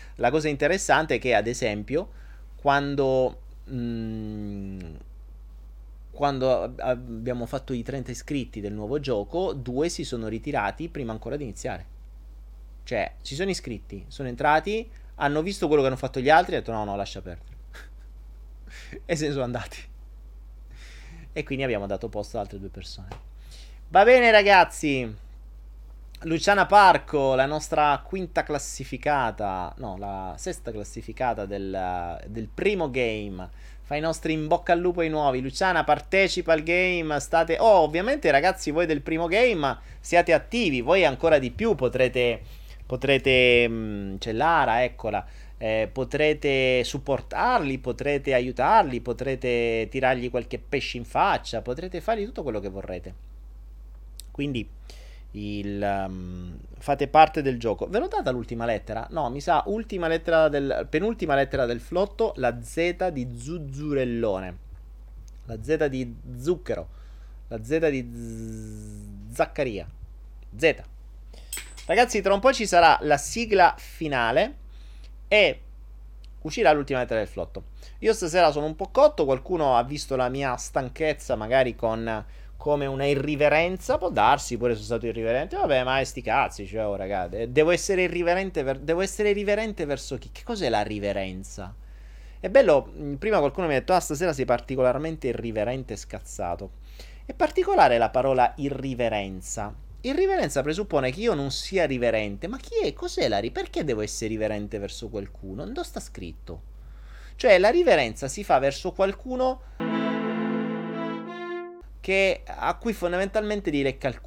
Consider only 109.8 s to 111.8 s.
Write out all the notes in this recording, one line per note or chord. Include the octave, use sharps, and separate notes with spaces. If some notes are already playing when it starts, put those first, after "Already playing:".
Already playing: E3 A3 C4
E4
F4
E4
F4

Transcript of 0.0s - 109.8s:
la cosa interessante è che, ad esempio, quando, mh, mm, quando abbiamo fatto i 30 iscritti del nuovo gioco, due si sono ritirati prima ancora di iniziare. Cioè, si sono iscritti, sono entrati, hanno visto quello che hanno fatto gli altri e hanno detto no, no, lascia perdere. e se ne sono andati. E quindi abbiamo dato posto ad altre due persone. Va bene ragazzi. Luciana Parco, la nostra quinta classificata, no, la sesta classificata del, del primo game. Fa i nostri in bocca al lupo ai nuovi. Luciana partecipa al game. State. Oh, ovviamente, ragazzi, voi del primo game siate attivi. Voi ancora di più potrete. Potrete. Mm, c'è Lara, eccola. Eh, potrete supportarli, potrete aiutarli, potrete tirargli qualche pesce in faccia, potrete fargli tutto quello che vorrete. Quindi il, um, fate parte del gioco. Ve l'ho data l'ultima lettera? No, mi sa ultima lettera del, penultima lettera del flotto, la Z di Zuzzurellone. La Z di Zucchero. La Z di Z- Zaccaria. Z. Ragazzi, tra un po' ci sarà la sigla finale e uscirà l'ultima lettera del flotto. Io stasera sono un po' cotto, qualcuno ha visto la mia stanchezza magari con come una irriverenza, può darsi, pure sono stato irriverente, vabbè, ma sti cazzi, cioè, oh, ragazzi, devo essere irriverente, ver- devo essere riverente verso chi? Che cos'è la riverenza? È bello, prima qualcuno mi ha detto, ah, stasera sei particolarmente irriverente e scazzato. È particolare la parola irriverenza. Irriverenza presuppone che io non sia riverente, ma chi è? Cos'è la riverenza? Perché devo essere riverente verso qualcuno? Dove sta scritto? Cioè, la riverenza si fa verso qualcuno